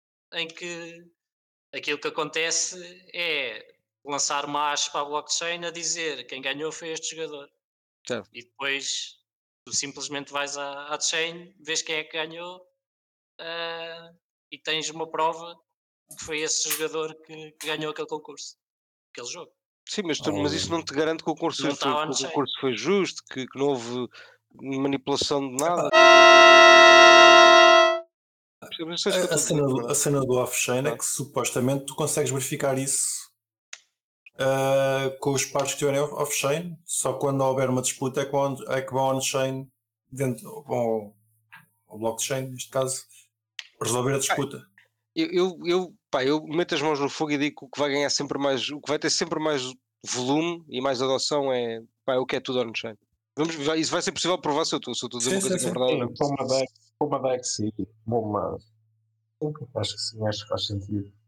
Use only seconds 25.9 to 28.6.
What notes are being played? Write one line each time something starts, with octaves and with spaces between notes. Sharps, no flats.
F4 E5 A#5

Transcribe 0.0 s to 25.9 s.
em que aquilo que acontece é lançar uma hash para a blockchain a dizer quem ganhou foi este jogador. Certo. E depois tu simplesmente vais à, à chain, vês quem é que ganhou uh, e tens uma prova que foi esse jogador que, que ganhou aquele concurso, aquele jogo. Sim, mas, tu, mas isso não te garante que o concurso, foi, que o concurso foi justo, que, que, não houve manipulação de nada.